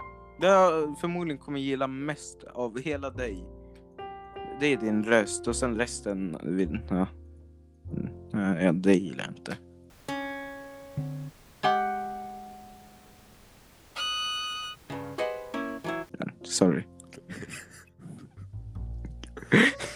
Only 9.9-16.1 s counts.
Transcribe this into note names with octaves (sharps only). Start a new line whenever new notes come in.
C#4
D3 C4
G#3 G4 F#5
D#6 F#6
G2 C#3
G4 G#4 B4 C5 D#5 F#5
A#3 C#4 E4
E3 F#3 E4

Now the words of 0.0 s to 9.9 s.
Det jag förmodligen kommer gilla mest av hela dig. Det är din röst och sen resten. vill- Ja, Mm, ja, det gillar jag inte.